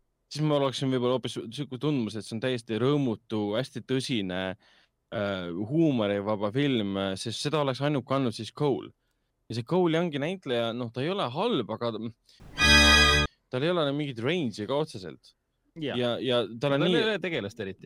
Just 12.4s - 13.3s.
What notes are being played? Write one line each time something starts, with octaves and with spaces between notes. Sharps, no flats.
D2 D3 D#6 G6 G#6 B6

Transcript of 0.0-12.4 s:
siis ma oleksin võib-olla hoopis sihuke tundmus, et see on täiesti rõõmutu, hästi tõsine äh, huumorivaba film, sest seda oleks ainult kandnud siis Cole. ja see Cole ongi näitleja, noh, ta ei ole halb, aga ta-